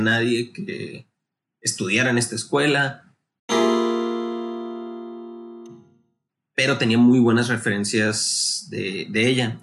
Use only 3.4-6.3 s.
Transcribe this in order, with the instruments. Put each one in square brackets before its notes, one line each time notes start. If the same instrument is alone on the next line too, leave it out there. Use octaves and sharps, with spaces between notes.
[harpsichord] A#3 E4 F4 G4 G#4 A#4